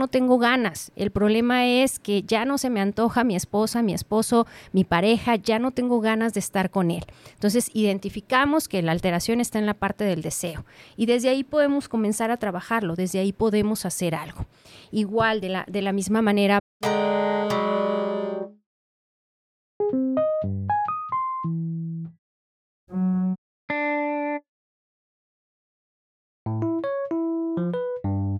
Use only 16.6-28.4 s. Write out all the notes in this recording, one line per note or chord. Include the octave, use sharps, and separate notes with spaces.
D3 G#3 G5 A#5
F#3 G3
G#4
C4
D#5
G2
G#5
D#6
C6
E3
F#3
D4
A2
E4
C#5
E4
F3
B4
G2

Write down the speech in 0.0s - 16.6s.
no tengo ganas, el problema es que ya no se me antoja mi esposa, mi esposo, mi pareja, ya no tengo ganas de estar con él. Entonces identificamos que la alteración está en la parte del deseo y desde ahí podemos comenzar a trabajarlo, desde ahí podemos hacer algo. Igual, de la, de la misma manera,